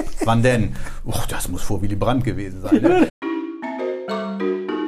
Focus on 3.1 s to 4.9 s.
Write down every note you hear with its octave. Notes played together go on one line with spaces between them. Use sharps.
C#4 D#4 E4 G4
B3 C4 E5 A#5
F#4 A#4 C5 D#5
G3 A4 E5 A#5 C#6 D6
D4 F#4 A#4
B3 D#4 F4 G4 A4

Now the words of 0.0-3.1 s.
Wann denn? Och, das muss vor Willy Brandt gewesen sein. Ne?